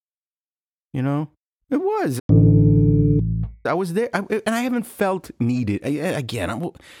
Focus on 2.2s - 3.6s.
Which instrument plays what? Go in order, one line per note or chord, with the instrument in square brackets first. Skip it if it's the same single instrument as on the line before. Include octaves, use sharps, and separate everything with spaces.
[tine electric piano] A1 [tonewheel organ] D3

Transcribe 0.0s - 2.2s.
you know it was.